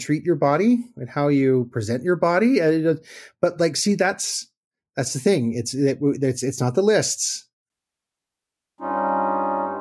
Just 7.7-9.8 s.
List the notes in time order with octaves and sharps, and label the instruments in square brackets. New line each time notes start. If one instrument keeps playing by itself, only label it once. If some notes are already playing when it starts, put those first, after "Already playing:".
[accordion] G2 G3 C#4 D#4 F4